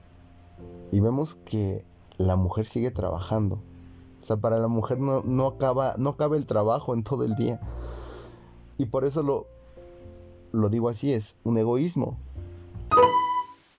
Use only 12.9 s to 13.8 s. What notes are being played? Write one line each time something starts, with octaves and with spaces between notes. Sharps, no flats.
D#6
B4
B5